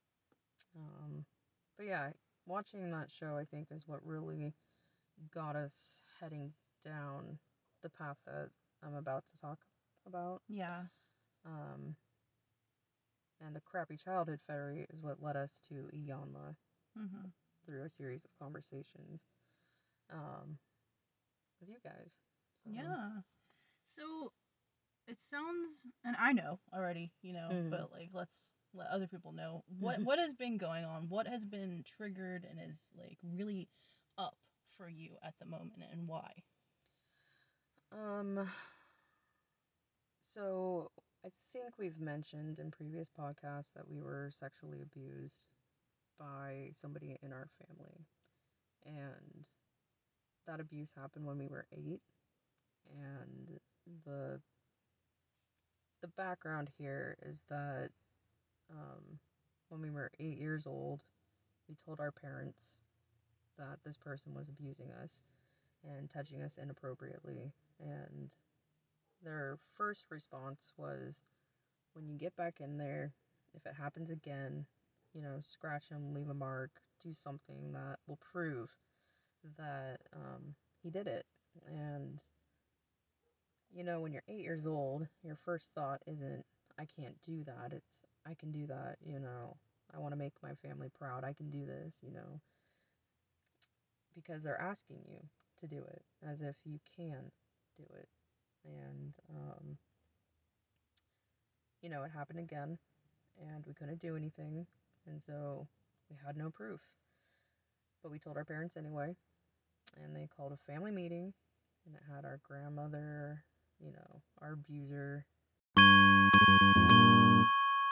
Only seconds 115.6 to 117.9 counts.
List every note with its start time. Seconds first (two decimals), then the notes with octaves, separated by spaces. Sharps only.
115.77 G2 C#6 G#6 D#7 G7
116.33 G2 C#6 G#6 D#7 G7
116.41 G#2
116.48 G2
116.61 G2
116.75 F2 G#2
116.89 G2 A#2 C#6 G#6 D#7 G7